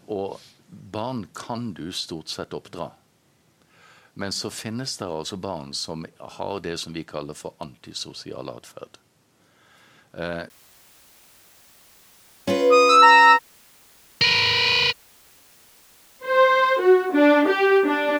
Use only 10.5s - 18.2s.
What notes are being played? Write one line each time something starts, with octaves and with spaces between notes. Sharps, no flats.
C#4 F4 B4
D#6
E6
A#5
A#4 B4
C5
F#4
D4
G4
D4